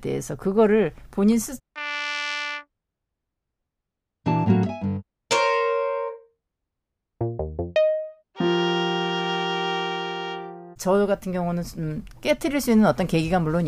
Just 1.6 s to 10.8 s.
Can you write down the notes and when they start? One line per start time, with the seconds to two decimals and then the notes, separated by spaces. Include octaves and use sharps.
1.77 D4
4.26 A#2 E3 D4 F#4 A5
4.46 A2 F#3 A#3 C#4 F#4
4.66 E5 G#5
4.81 G2 D3
5.31 A#4 C5 C#5
7.21 A#2
7.39 D#2
7.59 F2
7.76 D#5
8.40 F3 G4 A#4